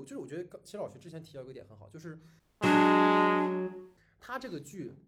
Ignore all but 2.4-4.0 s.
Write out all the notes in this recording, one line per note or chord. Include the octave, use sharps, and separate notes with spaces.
F#3 G#3 D4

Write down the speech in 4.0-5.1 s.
他这个剧。